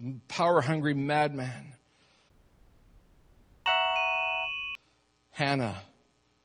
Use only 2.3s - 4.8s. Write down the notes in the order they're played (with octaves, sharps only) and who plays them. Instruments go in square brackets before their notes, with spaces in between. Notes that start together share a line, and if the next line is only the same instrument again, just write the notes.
[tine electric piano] E5 F#5 A#5 [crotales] C#6 E7 F#7
[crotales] D#7